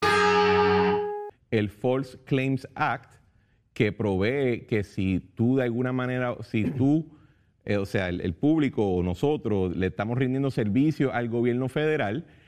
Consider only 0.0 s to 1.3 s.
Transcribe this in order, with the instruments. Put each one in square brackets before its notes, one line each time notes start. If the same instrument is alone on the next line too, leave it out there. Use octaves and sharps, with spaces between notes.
[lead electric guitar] F#2 [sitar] G#4